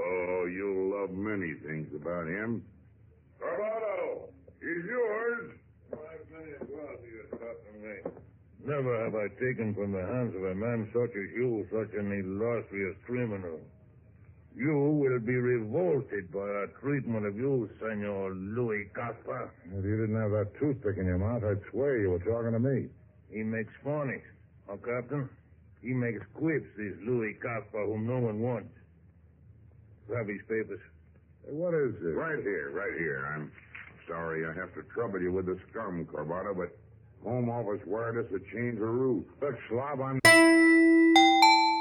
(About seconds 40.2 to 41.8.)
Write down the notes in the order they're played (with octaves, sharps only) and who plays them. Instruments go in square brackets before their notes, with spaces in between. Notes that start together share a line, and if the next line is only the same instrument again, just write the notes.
[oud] E4 [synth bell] B6
[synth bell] G5
A5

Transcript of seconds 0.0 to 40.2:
Oh, you'll love many things about him. Carvalho, he's yours. Five minutes well to you talking me. Never have I taken from the hands of a man such as you such an illustrious criminal. You will be revolted by our treatment of you, Senor Louis Gaspar. If you didn't have that toothpick in your mouth, I'd swear you were talking to me. He makes funny, huh, Captain? He makes quips, this Louis Gaspar, whom no one wants. Grab his papers. Hey, what is this? Right here, right here. I'm sorry I have to trouble you with the scum, Corbata, but Home Office wired us to change of route. Look, Slob, I'm